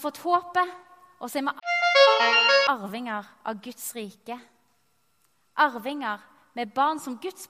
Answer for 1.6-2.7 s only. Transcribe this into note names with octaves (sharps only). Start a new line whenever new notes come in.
F5
F5
C#5
A4
A#3
F6
C#5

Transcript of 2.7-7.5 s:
arvinger av Guds rike. Arvinger med barn som Guds